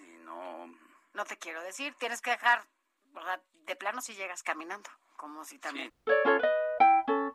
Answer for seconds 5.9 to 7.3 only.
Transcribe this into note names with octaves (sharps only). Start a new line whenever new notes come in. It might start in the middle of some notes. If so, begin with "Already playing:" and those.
A4 C#5 D5
C#4 F4 A4 C#5
B4 D#5
E4 G5
C#4 A4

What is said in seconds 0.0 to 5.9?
Y no. No te quiero decir, tienes que dejar. De plano si llegas caminando, como si también.